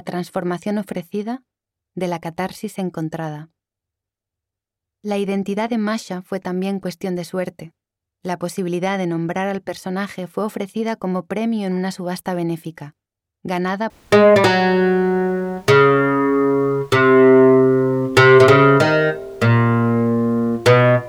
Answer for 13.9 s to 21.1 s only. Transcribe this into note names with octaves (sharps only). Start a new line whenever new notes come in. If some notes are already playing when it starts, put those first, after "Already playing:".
G#3
G3
F#3
C#3
C3
C3
C3
C#3
D#3
A#2
B2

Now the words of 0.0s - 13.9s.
transformación ofrecida de la catarsis encontrada. La identidad de Masha fue también cuestión de suerte. La posibilidad de nombrar al personaje fue ofrecida como premio en una subasta benéfica, ganada